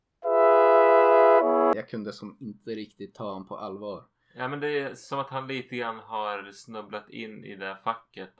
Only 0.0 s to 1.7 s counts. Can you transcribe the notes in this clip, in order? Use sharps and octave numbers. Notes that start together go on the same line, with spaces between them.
F4 G#4 B4 E5
B3 E4 G#4 C#5 E5